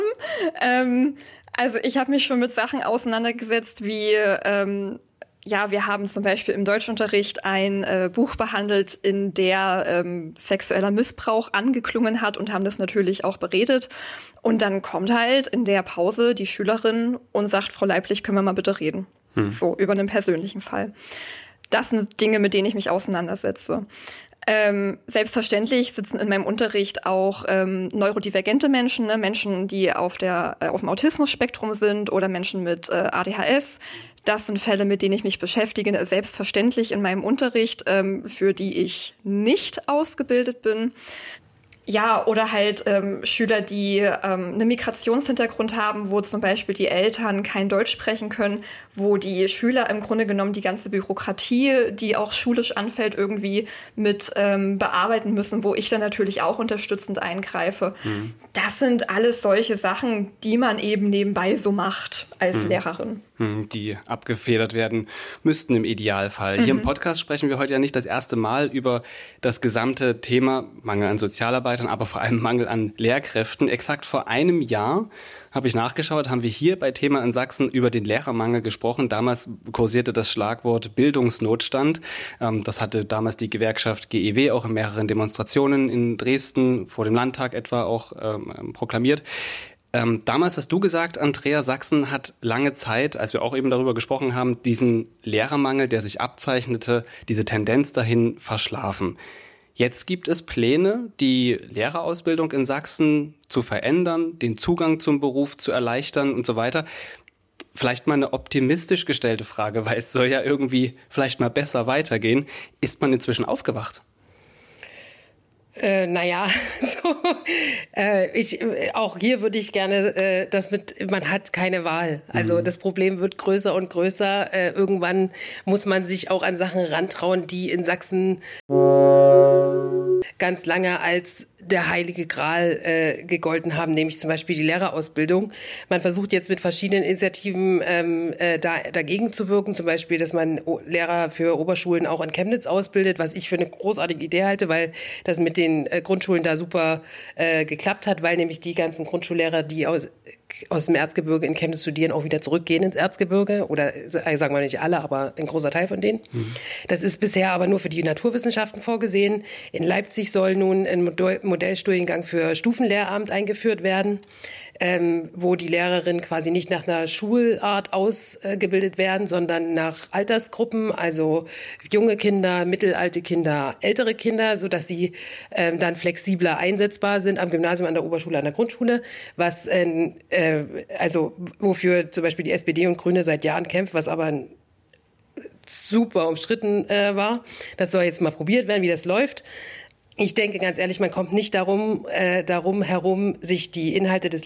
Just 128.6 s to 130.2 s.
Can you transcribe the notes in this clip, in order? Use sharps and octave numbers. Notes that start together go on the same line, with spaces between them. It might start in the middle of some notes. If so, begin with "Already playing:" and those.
C#3 F#4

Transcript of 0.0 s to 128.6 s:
Ähm, also ich habe mich schon mit Sachen auseinandergesetzt wie ähm, ja, wir haben zum Beispiel im Deutschunterricht ein äh, Buch behandelt, in der ähm, sexueller Missbrauch angeklungen hat und haben das natürlich auch beredet. Und dann kommt halt in der Pause die Schülerin und sagt, Frau Leiblich, können wir mal bitte reden? Hm. So, über einen persönlichen Fall. Das sind Dinge, mit denen ich mich auseinandersetze. Ähm, selbstverständlich sitzen in meinem Unterricht auch ähm, neurodivergente Menschen, ne? Menschen, die auf, der, äh, auf dem Autismus-Spektrum sind oder Menschen mit äh, ADHS. Das sind Fälle, mit denen ich mich beschäftige, selbstverständlich in meinem Unterricht, ähm, für die ich nicht ausgebildet bin. Ja, oder halt ähm, Schüler, die ähm, einen Migrationshintergrund haben, wo zum Beispiel die Eltern kein Deutsch sprechen können, wo die Schüler im Grunde genommen die ganze Bürokratie, die auch schulisch anfällt, irgendwie mit ähm, bearbeiten müssen, wo ich dann natürlich auch unterstützend eingreife. Mhm. Das sind alles solche Sachen, die man eben nebenbei so macht als mhm. Lehrerin. Hm, die abgefedert werden müssten im Idealfall. Mhm. Hier im mhm. Podcast sprechen wir heute ja nicht das erste Mal über das gesamte Thema Mangel an Sozialarbeitern, aber vor allem Mangel an Lehrkräften. Exakt vor einem Jahr habe ich nachgeschaut, haben wir hier bei Thema in Sachsen über den Lehrermangel gesprochen. Damals kursierte das Schlagwort Bildungsnotstand. Ähm, das hatte damals die Gewerkschaft GEW auch in mehreren Demonstrationen in Dresden vor dem Landtag etwa auch ähm, proklamiert. Ähm, damals hast du gesagt, Andrea Sachsen hat lange Zeit, als wir auch eben darüber gesprochen haben, diesen Lehrermangel, der sich abzeichnete, diese Tendenz dahin verschlafen. Jetzt gibt es Pläne, die Lehrerausbildung in Sachsen zu verändern, den Zugang zum Beruf zu erleichtern und so weiter. Vielleicht mal eine optimistisch gestellte Frage, weil es soll ja irgendwie vielleicht mal besser weitergehen. Ist man inzwischen aufgewacht? Äh, naja, so, äh, ich, auch hier würde ich gerne äh, das mit, man hat keine Wahl. Also mhm. das Problem wird größer und größer. Äh, irgendwann muss man sich auch an Sachen rantrauen, die in Sachsen